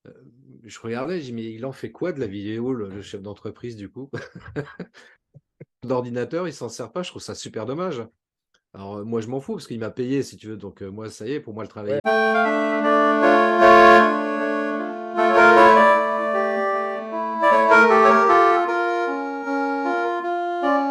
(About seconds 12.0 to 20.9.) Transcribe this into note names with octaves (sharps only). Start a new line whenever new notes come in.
A3 G5
F5
D4 E5
A3 D5
F4 C#5
A3 C#5
D4
A3
F4
A3 A4
C#5
A#4
E4 C#5
D5
A3
G4
A3
E4
D5
A3 C#5
A#4
G4 A4
C#5
A#4
F4 A4
F4 A#4
C#4
C#4
F4
F4
C#4 D5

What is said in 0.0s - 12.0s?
je regardais, j'ai dit, mais il en fait quoi de la vidéo, le, le chef d'entreprise, du coup? D'ordinateur, il s'en sert pas, je trouve ça super dommage. Alors, moi, je m'en fous parce qu'il m'a payé, si tu veux. Donc, moi, ça y est, pour moi, le travail Ouais.